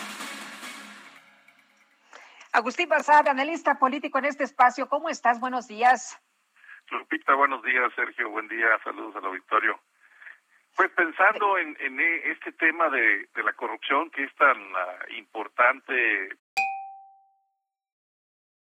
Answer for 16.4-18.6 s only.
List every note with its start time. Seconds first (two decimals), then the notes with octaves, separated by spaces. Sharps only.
16.57 G5 D#7